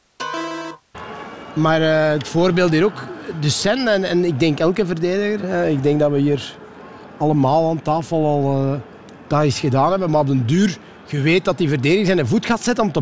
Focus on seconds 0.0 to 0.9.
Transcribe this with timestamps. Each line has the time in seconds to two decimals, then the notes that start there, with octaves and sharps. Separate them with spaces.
0.20 D#3 B4 C5
0.34 E4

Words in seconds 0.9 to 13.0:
Maar eh, het voorbeeld hier ook, de Sen en, en ik denk elke verdediger. eh, ik denk dat we hier allemaal aan tafel al eh, dat eens gedaan hebben. Maar op den duur, je weet dat die verdediger zijn voet gaat zetten om te